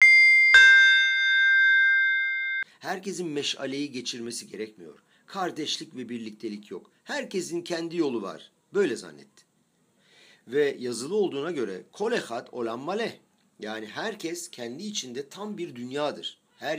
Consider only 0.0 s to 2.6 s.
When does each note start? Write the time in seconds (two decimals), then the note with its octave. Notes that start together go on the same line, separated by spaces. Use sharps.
0.02 C7
0.54 G6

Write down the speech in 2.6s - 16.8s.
Herkesin meşaleyi geçirmesi gerekmiyor. Kardeşlik ve birliktelik yok. Herkesin kendi yolu var. Böyle zannetti. Ve yazılı olduğuna göre kolehat olan male. Yani herkes kendi içinde tam bir dünyadır. Her